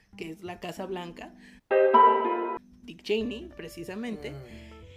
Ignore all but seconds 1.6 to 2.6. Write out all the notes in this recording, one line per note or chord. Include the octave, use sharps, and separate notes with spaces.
G4 C5 D#5
A4 A#4 B5
F4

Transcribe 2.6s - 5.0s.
Dick Cheney precisamente. Mm.